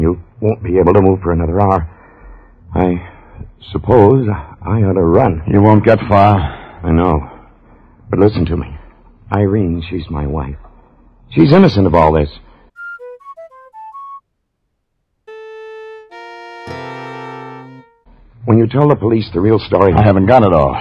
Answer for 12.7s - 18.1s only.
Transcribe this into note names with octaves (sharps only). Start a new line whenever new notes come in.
F6
B4
C#6
E5
C5
A5
C#6
A4
F4 A#4
C3 G4 A4 B4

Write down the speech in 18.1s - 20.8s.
When you tell the police the real story... I haven't got it all.